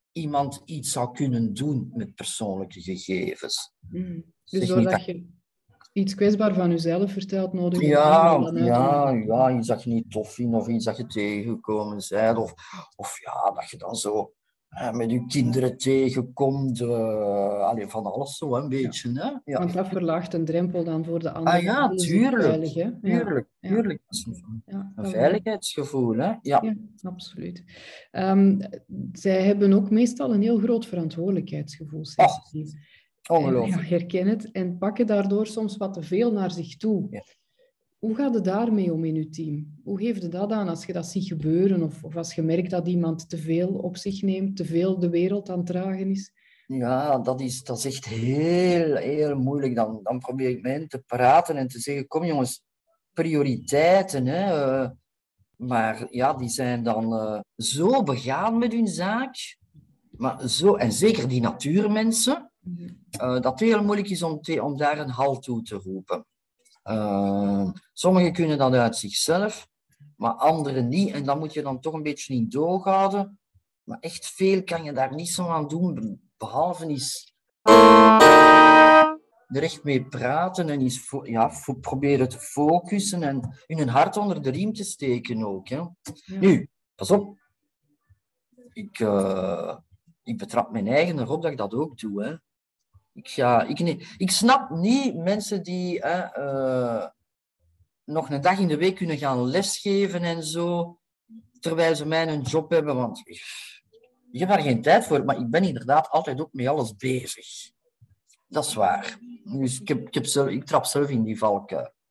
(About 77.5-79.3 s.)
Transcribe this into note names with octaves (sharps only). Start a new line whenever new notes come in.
A2 A3 A#3 C6
A#2 D3 D#4 F#4 D#5 G5 B5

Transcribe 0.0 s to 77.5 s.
iemand iets zou kunnen doen met persoonlijke gegevens. Zeg Dus doordat dat- je iets kwetsbaar van jezelf vertelt, nodig Ja, ja, ja, iets dat je niet tof vindt of iets dat je tegengekomen bent. Of, of ja, dat je dan zo met je kinderen tegenkomt. eh allee, van alles zo een beetje. Hè? Ja. Want dat verlaagt een drempel dan voor de anderen. Ah ja, tuurlijk. Veilig, hè? Tuurlijk, ja. tuurlijk. Dat is een, veiligheidsgevoel. Hè? Ja. Absoluut. Ehm, zij hebben ook meestal een heel groot verantwoordelijkheidsgevoel. En, ongelooflijk. herken het en pakken daardoor soms wat te veel naar zich toe. Hoe gaat het daarmee om in uw team? Hoe geef je dat aan als je dat ziet gebeuren of, of als je merkt dat iemand te veel op zich neemt, te veel de wereld aan het dragen is? Ja, dat is, dat is echt heel, heel moeilijk. Dan, dan probeer ik met hen te praten en te zeggen, kom jongens, prioriteiten. Hè? eh, maar ja, die zijn dan eh, zo begaan met hun zaak. Maar zo, en zeker die natuurmensen, eh, dat het heel moeilijk is om, te- om daar een halt toe te roepen. Sommigen kunnen dat uit zichzelf, maar anderen niet. En dan moet je dan toch een beetje in doorhouden. Maar echt veel kan je daar niet zo aan doen, behalve eens